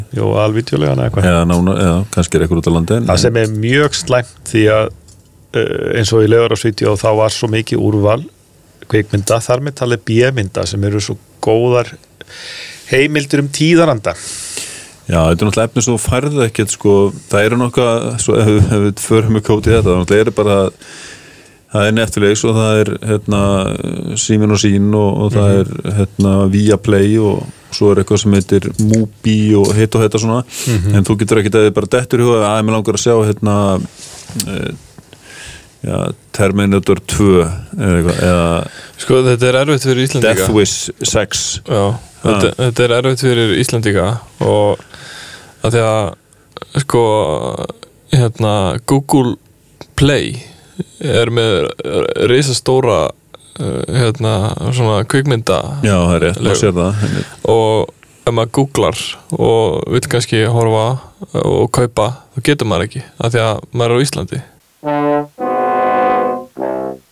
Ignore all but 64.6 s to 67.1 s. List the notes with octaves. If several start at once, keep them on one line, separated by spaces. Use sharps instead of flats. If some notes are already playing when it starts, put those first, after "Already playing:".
D3
G#1 G#2 B2 B3 C5
C2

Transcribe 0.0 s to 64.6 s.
Jú, alvítjulega eða eitthvað eða, kannski er eitthvað út á landi en, það sem er mjög slæmt því að uh, eins og í lögur á þá var svo mikið úrval kvikmynda, þar með talið bíemynda sem eru svo góðar heimildur um tíðaranda Já, þetta er náttúrulega efni svo færðu ekkert sko, það eru nokkað svo ef, við- förum með kótið þetta, það náttúrulega er bara það er Netflix og það er hérna, símin og sín og, og það er hérna, Viaplay og, svo er eitthvað sem heitir Mubi og hitt og þetta svona. En þú getur ekkert að þið bara dettur í huga að mér langar að sjá hérna e, já, Terminator 2 eða, eða Sko þetta er erfitt fyrir Íslandika Death Wish 6 Já, þetta, þetta er erfitt fyrir Íslandika og að því að sko hérna Google Play er með risastóra uh, hérna svona kvikmynda já, það er rétt, maður sér það og ef maður googlar og vil kannski horfa og kaupa, þá getur maður ekki af því að maður er á Íslandi.